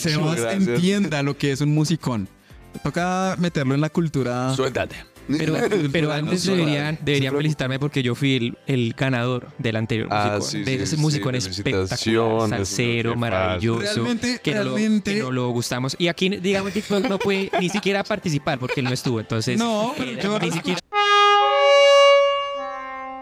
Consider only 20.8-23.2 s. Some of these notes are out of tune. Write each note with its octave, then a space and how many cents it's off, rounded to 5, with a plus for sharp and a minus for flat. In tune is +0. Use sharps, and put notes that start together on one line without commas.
G#4 -25
C#5 +25
C4 +15